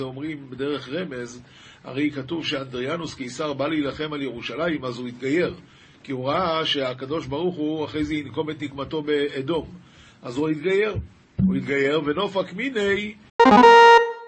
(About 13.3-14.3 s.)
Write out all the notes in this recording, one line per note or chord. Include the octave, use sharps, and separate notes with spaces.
A#4
C4
G#3
B3
A#4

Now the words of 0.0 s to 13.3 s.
אומרים בדרך רמז, הרי כתוב שאנדריאנוס קיסר בא להילחם על ירושלים, אז הוא התגייר. כי הוא ראה שהקדוש ברוך הוא אחרי זה ינקום את נקמתו באדום. אז הוא התגייר. הוא התגייר, ונופק מיני